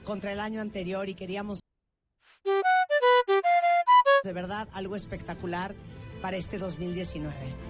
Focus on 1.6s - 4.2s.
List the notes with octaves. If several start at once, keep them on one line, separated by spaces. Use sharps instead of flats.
G4
F#5
D5
B4
G4
F5
F5
B5
C#5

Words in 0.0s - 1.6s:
contra el año anterior y queríamos